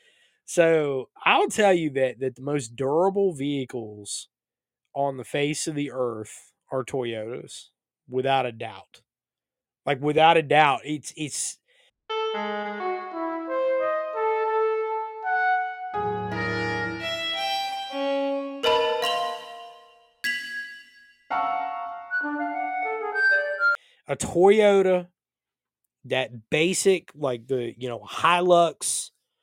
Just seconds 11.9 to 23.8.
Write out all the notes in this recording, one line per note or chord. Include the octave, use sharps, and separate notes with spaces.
A4
G#3
G#3
F#4
E4
C5
D#5
A4
A4
A4
F#5
E2 A2 F#3 G#4
D4 E4 A#4
E5
G5
C#4
A#4 B4 D#5 A5 B5
F5 C6 F7 G7
G#6 B6 F7 F#7
F5 F#5 A5 A#5 C#6 E6
F#6
D4
F5
F#5
A4
G#4
G6
D5
F6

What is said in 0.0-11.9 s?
So I'll tell you that that the most durable vehicles on the face of the earth are Toyotas, without a doubt. Like without a doubt, it's it's